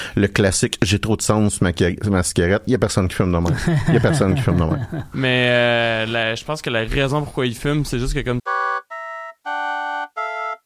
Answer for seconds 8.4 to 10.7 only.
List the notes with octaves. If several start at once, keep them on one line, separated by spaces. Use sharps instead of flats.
G4 B4 C#5
E5 A#5
D4 F#5 G5
A4 E5 F5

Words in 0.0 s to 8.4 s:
le classique j'ai trop de sens sur ma, ma cigarette. Il y a personne qui fume de même. Il y a personne qui fume de même. Mais euh, la- je pense que la raison pourquoi il fume, c'est juste que comme